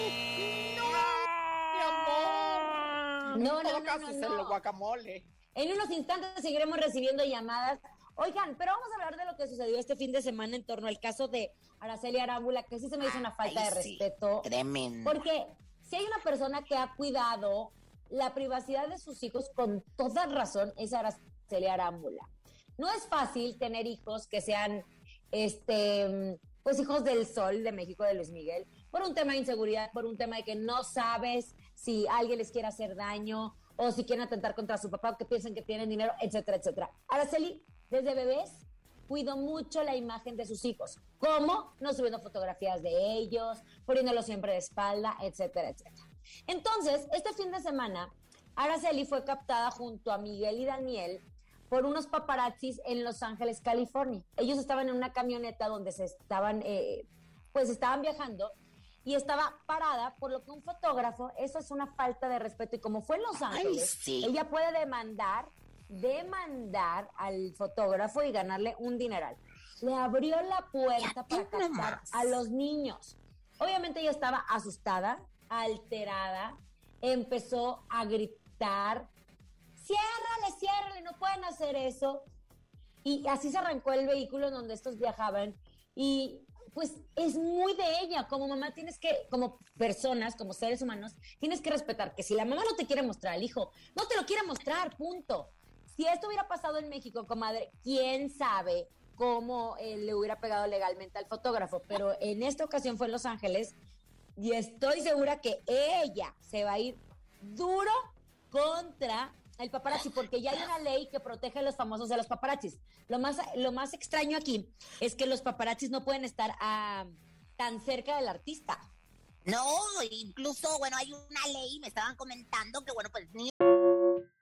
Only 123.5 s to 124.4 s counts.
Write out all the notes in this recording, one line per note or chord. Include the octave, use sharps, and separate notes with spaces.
F4 C#5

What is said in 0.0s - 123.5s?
¡No! Mi amor. No, no, no, no, es no. el guacamole. En unos instantes seguiremos recibiendo llamadas. Oigan, pero vamos a hablar de lo que sucedió este fin de semana en torno al caso de Araceli Arámbula, que sí se me hizo una falta Ay, de sí. respeto. Tremendo. Porque si hay una persona que ha cuidado la privacidad de sus hijos con toda razón, es Araceli Arámbula. no es fácil tener hijos que sean, este, pues hijos del sol de México, de Luis Miguel, por un tema de inseguridad, por un tema de que no sabes si alguien les quiere hacer daño o si quieren atentar contra su papá, o que piensen que tienen dinero, etcétera, etcétera. Araceli, desde bebés, cuido mucho la imagen de sus hijos. ¿Cómo? No subiendo fotografías de ellos, poniéndolos siempre de espalda, etcétera, etcétera. Entonces, este fin de semana, Araceli fue captada junto a Miguel y Daniel por unos paparazzis en Los Ángeles, California. Ellos estaban en una camioneta donde se estaban, eh, pues estaban viajando y estaba parada, por lo que un fotógrafo, eso es una falta de respeto. Y como fue en Los Ángeles, ella puede demandar, demandar al fotógrafo y ganarle un dineral. Le abrió la puerta para captar a los niños. Obviamente ella estaba asustada, alterada, empezó a gritar, ciérrale, ciérrale, no pueden hacer eso. Y así se arrancó el vehículo en donde estos viajaban. Y pues es muy de ella. Como mamá tienes que, como personas, como seres humanos, tienes que respetar que si la mamá no te quiere mostrar al hijo, no te lo quiere mostrar, punto. Si esto hubiera pasado en México, comadre, quién sabe cómo eh, le hubiera pegado legalmente al fotógrafo, pero en esta ocasión fue en Los Ángeles y estoy segura que ella se va a ir duro contra el paparazzi, porque ya hay una ley que protege a los famosos de los paparazzis. Lo más, lo más extraño aquí es que los paparazzis no pueden estar ah, tan cerca del artista. No, incluso, bueno, hay una ley, me estaban comentando que, bueno, pues ni